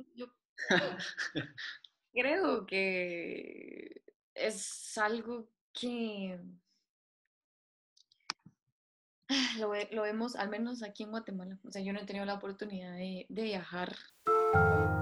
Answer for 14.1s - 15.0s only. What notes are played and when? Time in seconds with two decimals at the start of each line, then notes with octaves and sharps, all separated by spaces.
14.27 F4 A4 E6
14.53 F2 G#2 D#3 G5 F6
14.72 D#4 D#5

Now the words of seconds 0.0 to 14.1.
yo creo que es algo que lo, vemos, al menos aquí en Guatemala. O sea, yo no he tenido la oportunidad de, viajar